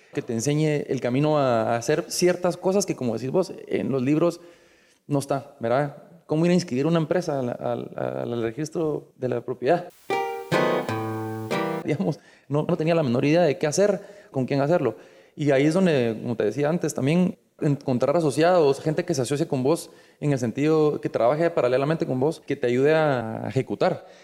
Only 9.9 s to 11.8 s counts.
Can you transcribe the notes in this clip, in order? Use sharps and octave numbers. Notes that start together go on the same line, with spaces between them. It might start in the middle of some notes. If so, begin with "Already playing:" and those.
G4 A#4
D#3 F3 F#3 G#3 A3 B3
A2
E3 G3 A#3